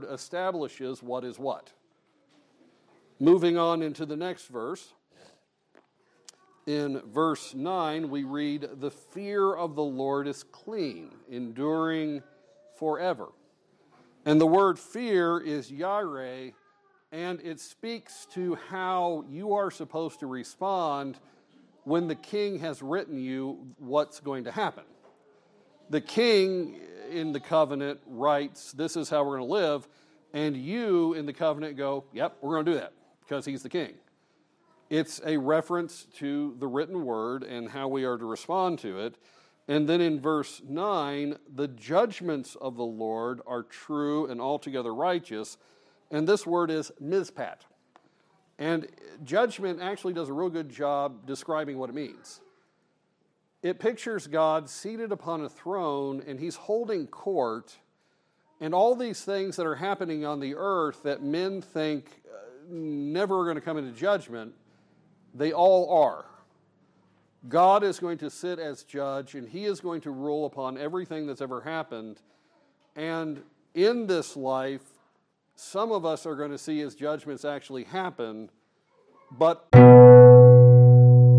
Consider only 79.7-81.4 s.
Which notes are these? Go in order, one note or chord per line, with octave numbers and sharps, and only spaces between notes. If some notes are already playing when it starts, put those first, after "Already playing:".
B2 B3